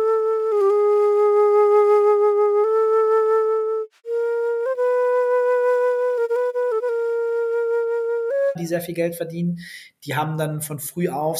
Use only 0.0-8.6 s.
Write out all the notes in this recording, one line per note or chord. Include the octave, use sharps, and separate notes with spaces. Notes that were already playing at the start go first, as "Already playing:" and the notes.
Already playing: A4
G#4
G4
G#4
A4
A#4
C5
B4
A#4
A#4
B4
B4
A4
B4
A#4
C#5